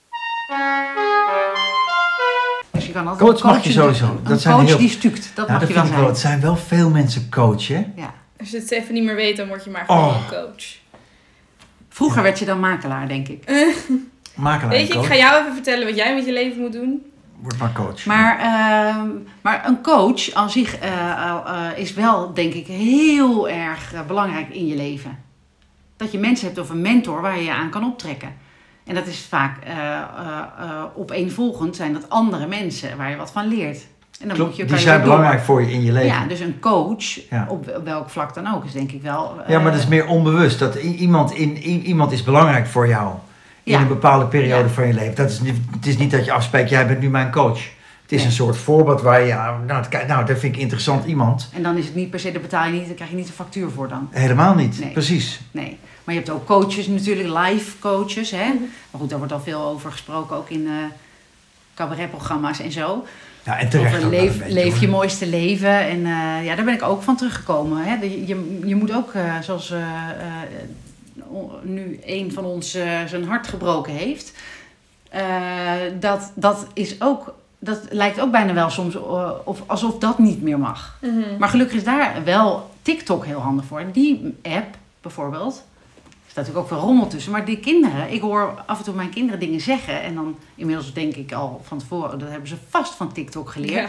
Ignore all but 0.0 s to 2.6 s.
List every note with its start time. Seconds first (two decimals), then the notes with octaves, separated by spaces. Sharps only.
0.14 A#5
0.49 C#4
0.95 G#4
1.26 G3
1.55 C6
1.88 F5
2.19 B4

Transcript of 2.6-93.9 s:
Dus je kan altijd Coach een mag je sowieso. Een Dat zijn coach heel- die stukt, dat Nou, mag je wel zijn. Het zijn wel veel mensen coach, hè? Ja. Als je het even niet meer weet, dan word je maar gewoon Oh. een coach. Vroeger werd je dan makelaar, denk ik. Makelaar Weet je, ik ga jou even vertellen wat jij met je leven moet doen. Word maar coach. Maar, ehm, maar een coach aan zich eh, al, eh, is wel, denk ik, heel erg eh, belangrijk in je leven. Dat je mensen hebt of een mentor waar je je aan kan optrekken. En dat is vaak eh eh eh, opeenvolgend zijn dat andere mensen waar je wat van leert. En dan moet Klopt, je, die kan je zijn door. belangrijk voor je in je leven. Ja, dus een coach, Ja. op welk vlak dan ook, is denk ik wel... Ja, maar eh, dat is meer onbewust. Dat iemand, in, iemand is belangrijk voor jou. In een bepaalde periode Ja. van je leven. Dat is niet, het is niet dat je afspreekt, jij bent nu mijn coach. Het is Nee. een soort voorbeeld waar je, nou, het- kijk, nou, dat vind ik interessant iemand. En dan is het niet per se, daar betaal je niet, daar krijg je niet een factuur voor dan. Helemaal niet, Nee. precies. Nee. Maar je hebt ook coaches natuurlijk, live coaches. Hè? Mhm. Maar goed, daar wordt al veel over gesproken, ook in eh cabaretprogramma's en zo. Ja, en terecht Over leef, beetje, leef je mooiste leven. En eh, ja, daar ben ik ook van teruggekomen. Hè? Je, je, je moet ook, eh, zoals nu een van ons eh, zijn hart gebroken heeft. eh, dat, dat is ook, dat lijkt ook bijna wel soms eh, of, alsof dat niet meer mag. Mhm. Maar gelukkig is daar wel TikTok heel handig voor. Die app bijvoorbeeld. Er staat natuurlijk ook veel rommel tussen. Maar die kinderen, ik hoor af en toe mijn kinderen dingen zeggen. En dan inmiddels denk ik al van tevoren, dat hebben ze vast van TikTok geleerd.